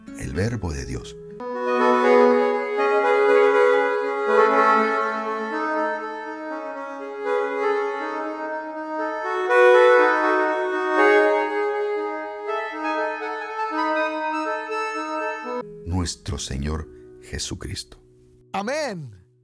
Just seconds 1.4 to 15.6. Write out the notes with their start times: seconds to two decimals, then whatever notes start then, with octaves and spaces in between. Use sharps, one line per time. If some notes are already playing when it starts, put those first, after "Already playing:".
Already playing: B3
1.54 F#4
1.67 D#5
1.78 B3 A4
1.92 B4
2.03 G#4 C#5
2.28 G#4
2.40 C#5
2.53 G#4
2.77 C#4 D#5
3.02 G#4 B4
3.28 C#4 B4
3.34 C#5
3.42 B4
3.53 G#4 B4
3.77 G#4
4.02 C#4
4.27 A3 B4
4.37 A4
4.51 C#4 A4
4.77 A3
5.01 A4
5.26 A4
5.52 D#4
5.76 A4
6.01 A4
6.26 D#4
6.50 C#4
6.75 C#4
7.00 G#4
7.25 C#4 B4
7.49 G#4
7.62 A4
7.75 C#4
8.00 D#4
8.24 D#4
8.50 D#4
8.74 D#4
8.98 A4
9.24 F#4
9.49 F#4 B4
9.74 A4
9.98 D#4
10.23 F#4
10.47 F#4
10.72 D#4
10.97 G#4 C#5
11.23 G#4
11.48 G#4
11.73 G#4
11.97 D#4
12.23 G#4
12.47 A4 E5
12.72 D#4
12.83 G#5
12.97 A4
13.21 A4 F#5
13.41 G#5
13.46 A4
13.58 A5
13.71 D#4
13.77 B5
13.95 D#4 D#6
14.20 D#4
14.33 E6
14.46 A4
14.70 A4 E6
14.95 D#4
15.20 A4
15.44 B3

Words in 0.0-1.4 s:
el Verbo de Dios,